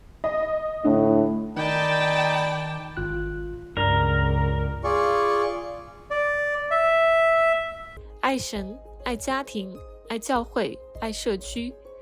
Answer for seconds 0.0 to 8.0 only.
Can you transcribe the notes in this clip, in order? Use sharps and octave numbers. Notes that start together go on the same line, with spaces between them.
D#5
A2 D3
D#3 D#4 D5 G5 A5 B5
G#1 F4 F#6
C#2 G2 A#4 D5
F4 G#4 D5 C#6
D5
E5